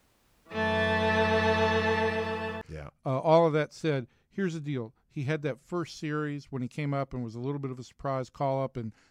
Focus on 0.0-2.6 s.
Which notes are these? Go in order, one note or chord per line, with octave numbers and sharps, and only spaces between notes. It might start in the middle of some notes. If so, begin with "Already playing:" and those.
F#2 E3 A3 A5